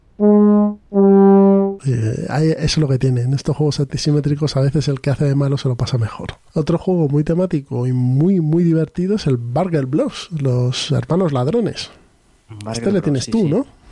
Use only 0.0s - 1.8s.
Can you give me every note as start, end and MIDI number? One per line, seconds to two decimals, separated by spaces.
0.21 0.66 56
0.93 1.71 55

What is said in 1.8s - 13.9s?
Eh, eso que tiene. En estos juegos antisimétricos a veces el que hace de malo se lo pasa mejor. Otro juego muy temático y muy muy divertido es el Burger Blues, los hermanos ladrones. este le tienes tú, ¿no?